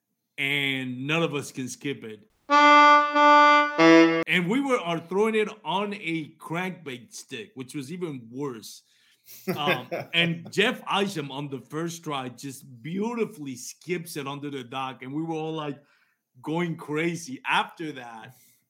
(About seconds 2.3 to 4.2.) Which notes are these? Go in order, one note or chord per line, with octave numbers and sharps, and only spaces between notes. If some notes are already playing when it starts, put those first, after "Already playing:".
D4
D4
E3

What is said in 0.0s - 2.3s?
and none of us can skip it.